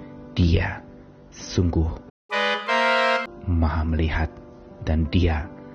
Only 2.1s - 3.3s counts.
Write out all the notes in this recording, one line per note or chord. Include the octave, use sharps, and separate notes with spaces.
G#3 B4 D5 D#5
A#3 A#4 C5 E5 C6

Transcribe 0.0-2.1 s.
Dia sungguh